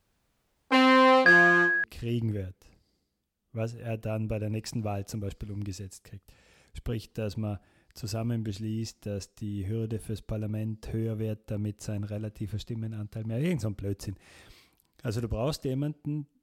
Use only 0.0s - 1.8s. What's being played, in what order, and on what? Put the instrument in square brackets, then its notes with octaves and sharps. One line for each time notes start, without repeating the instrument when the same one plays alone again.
[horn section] C4
[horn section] F3 [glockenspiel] G#6